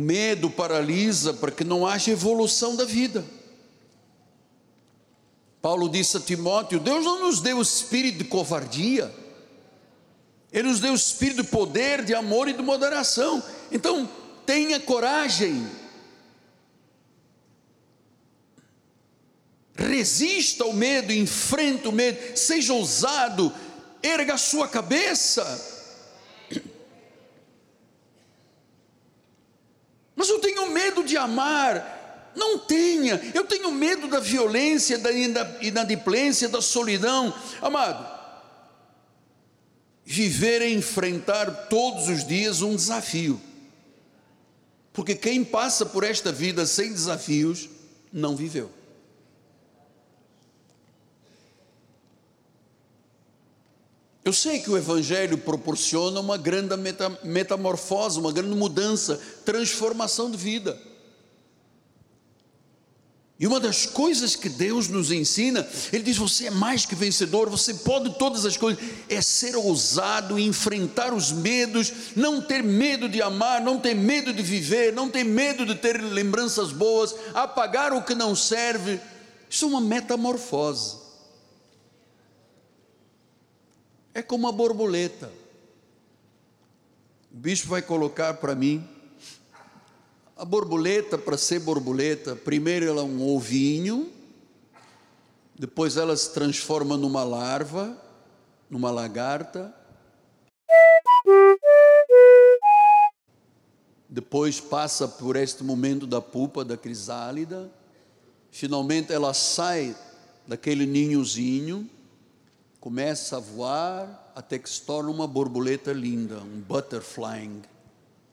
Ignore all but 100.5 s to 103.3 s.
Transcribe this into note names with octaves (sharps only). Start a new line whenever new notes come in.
E5
B5
G4
D5
B4
G#5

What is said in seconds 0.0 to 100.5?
medo paralisa para que não haja evolução da vida. Paulo disse a Timóteo: Deus não nos deu o espírito de covardia, Ele nos deu o espírito de poder, de amor e de moderação. Então, tenha coragem, resista ao medo, enfrenta o medo, seja ousado, erga a sua cabeça. Mas eu tenho medo de amar, não tenha, eu tenho medo da violência, da inadimplência, da solidão. Amado, viver é enfrentar todos os dias um desafio. Porque quem passa por esta vida sem desafios, não viveu. Eu sei que o Evangelho proporciona uma grande metamorfose, uma grande mudança, transformação de vida. E uma das coisas que Deus nos ensina, Ele diz: você é mais que vencedor, você pode todas as coisas, é ser ousado, enfrentar os medos, não ter medo de amar, não ter medo de viver, não ter medo de ter lembranças boas, apagar o que não serve. Isso é uma metamorfose. É como a borboleta. O bicho vai colocar para mim a borboleta, para ser borboleta, primeiro ela é um ovinho, depois ela se transforma numa larva, numa lagarta,